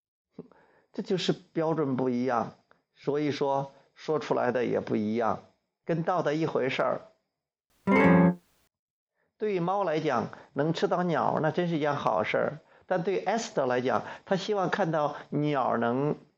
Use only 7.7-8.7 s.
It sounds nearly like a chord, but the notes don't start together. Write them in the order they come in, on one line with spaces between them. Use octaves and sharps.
G3 C4 A4 C#4 F3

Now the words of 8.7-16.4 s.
对于猫来讲，能吃到鸟，那真是一件好事儿；但对 Esther 来讲，他希望看到鸟能